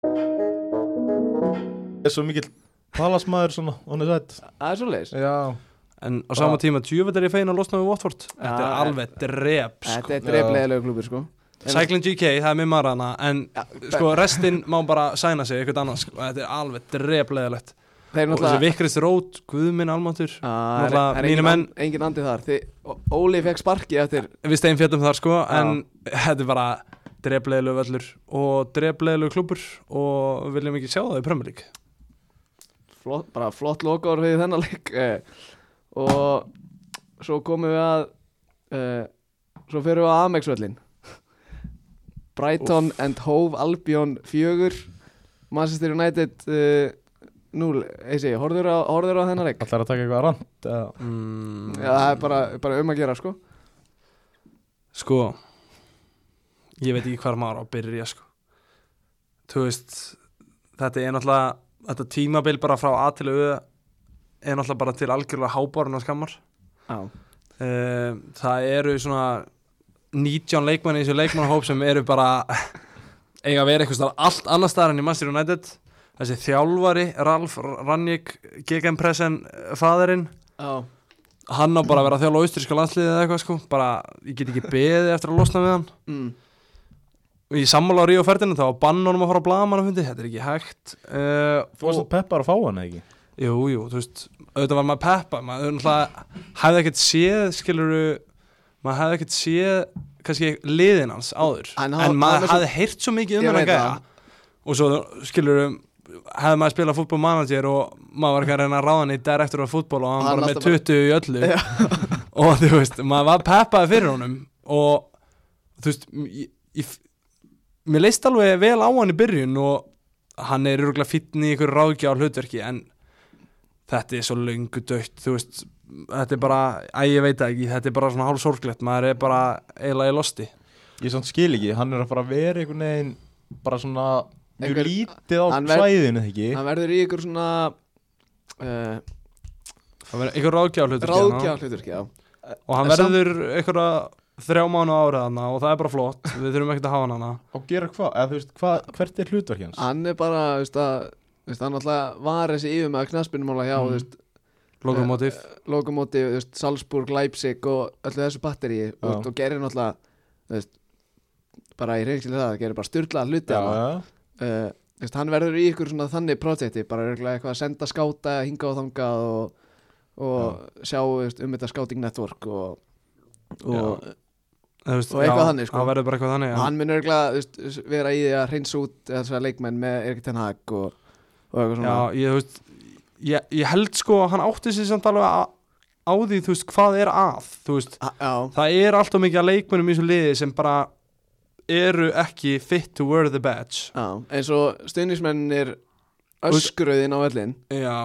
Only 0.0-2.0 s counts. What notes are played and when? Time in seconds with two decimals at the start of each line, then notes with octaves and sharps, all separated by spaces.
0.04 B2 D#4
0.38 G#3 D#4
0.72 A2 D#4
0.96 B3
1.07 G#3
1.18 A3
1.33 D#3
1.41 E3 F#3